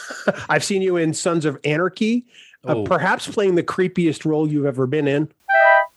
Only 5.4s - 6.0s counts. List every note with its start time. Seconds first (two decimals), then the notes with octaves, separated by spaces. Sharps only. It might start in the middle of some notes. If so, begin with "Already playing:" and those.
5.49 G5
5.54 E5
5.59 D#5
5.63 B5